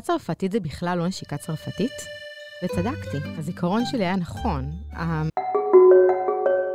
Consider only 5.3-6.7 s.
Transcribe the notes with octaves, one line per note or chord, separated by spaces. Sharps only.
F#5
G#4
F#4
C#5
F#5
G#4
C#5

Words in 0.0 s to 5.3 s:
צרפתית זה בכלל לא נשיקה צרפתית, וצדקתי. הזיכרון שלי היה נכון. אה,